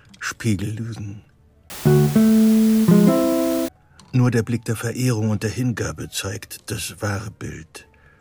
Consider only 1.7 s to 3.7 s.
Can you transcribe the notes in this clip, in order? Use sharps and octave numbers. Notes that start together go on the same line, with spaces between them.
D2 F#4
A3
F3 G#3
C4 E4